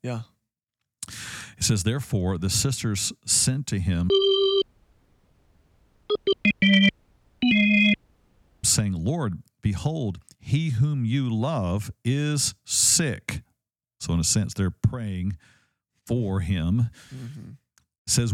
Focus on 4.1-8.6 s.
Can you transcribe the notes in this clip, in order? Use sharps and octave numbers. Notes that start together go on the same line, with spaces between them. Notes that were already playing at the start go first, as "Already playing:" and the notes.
Already playing: G4
G#4
G4
G#3
G3
B3
G#3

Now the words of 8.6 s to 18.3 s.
saying, Lord, behold, he whom you love is sick. So, in a sense, they're praying for him. It says,